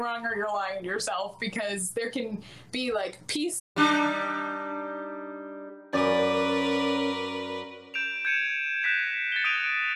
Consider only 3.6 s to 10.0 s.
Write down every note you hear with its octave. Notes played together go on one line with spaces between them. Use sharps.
G3 D4 D#4
F#2 C#4 A#4 B4 D5
G6 D7 E7 F7
G6 G#6 C#7 D#7 E7
F#6 G6 A#6 B6 E7
A6 C#7 G7
D#6 F#6 D7 D#7 F7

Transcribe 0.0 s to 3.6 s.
wrong or you're lying to yourself because there can be like peace